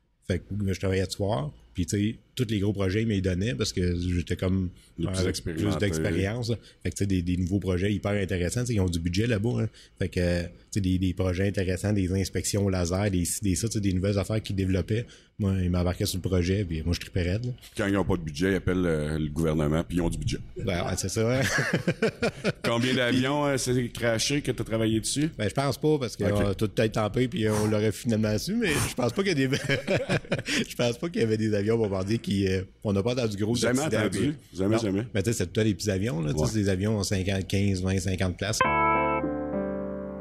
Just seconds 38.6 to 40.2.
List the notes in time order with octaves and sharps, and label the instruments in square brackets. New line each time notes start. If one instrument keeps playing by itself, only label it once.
[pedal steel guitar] C5
[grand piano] D2 [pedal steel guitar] E4 A4
[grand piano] C4
D3
G3